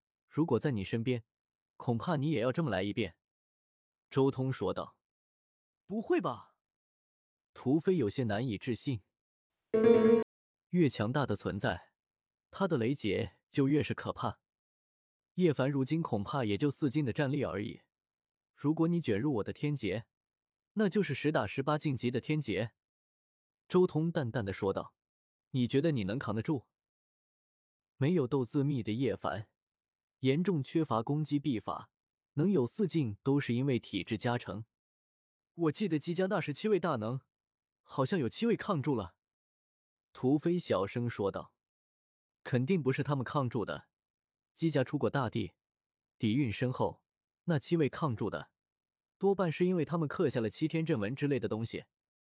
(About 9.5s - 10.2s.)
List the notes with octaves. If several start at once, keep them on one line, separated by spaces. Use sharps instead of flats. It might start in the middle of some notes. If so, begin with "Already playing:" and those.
A3
A#3
A3
A#3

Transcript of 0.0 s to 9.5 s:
如果在你身边，恐怕你也要这么来一遍。”周通说道。“不会吧？”屠飞有些难以置信。